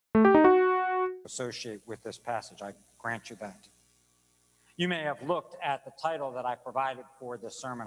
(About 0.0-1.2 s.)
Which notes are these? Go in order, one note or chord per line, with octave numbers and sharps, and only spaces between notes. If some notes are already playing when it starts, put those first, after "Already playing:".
A3
G4
D#4
F#4